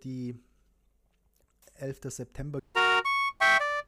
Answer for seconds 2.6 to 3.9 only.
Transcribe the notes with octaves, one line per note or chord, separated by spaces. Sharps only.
F#4 A#4 A#5
C#6
E5 G5 C#6
D5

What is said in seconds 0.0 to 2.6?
die 11. September